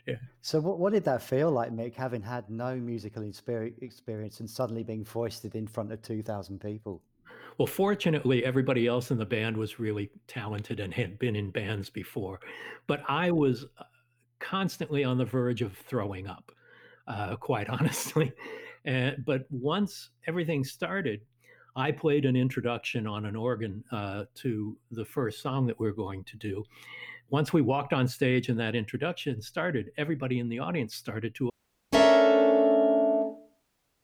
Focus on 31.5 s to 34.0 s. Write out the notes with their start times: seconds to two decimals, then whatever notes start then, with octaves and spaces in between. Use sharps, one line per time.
31.93 A3 C#4 D4 A4 A#4 E5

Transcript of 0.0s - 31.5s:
Yeah. So what, what did that feel like, Mick, having had no musical experience and suddenly being foisted in front of 2,000 people? Well, fortunately, everybody else in the band was really talented and had been in bands before. But I was uh, constantly on the verge of throwing up, uh, quite honestly. And, but once everything started, I played an introduction on an organ uh, to the first song that we are going to do. Once we walked on stage and that introduction started, everybody in the audience started to